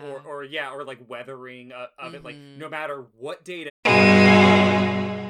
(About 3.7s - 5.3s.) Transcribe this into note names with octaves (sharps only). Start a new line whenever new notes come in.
G2 B2 G#3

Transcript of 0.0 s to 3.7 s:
uh, or or yeah or like weathering uh, of it like no matter what data